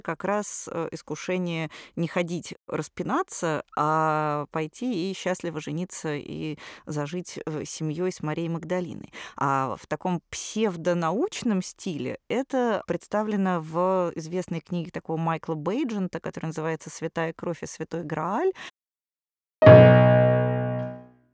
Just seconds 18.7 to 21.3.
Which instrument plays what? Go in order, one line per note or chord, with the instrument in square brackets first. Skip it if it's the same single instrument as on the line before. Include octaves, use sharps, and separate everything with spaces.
[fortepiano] B1 D#5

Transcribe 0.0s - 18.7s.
как раз э, искушение не ходить распинаться, а пойти и счастливо жениться и зажить э, семьей с Марией Магдалиной. А в таком псевдонаучном стиле это представлено в известной книге такого Майкла Бейджента, которая называется «Святая кровь и святой Грааль»,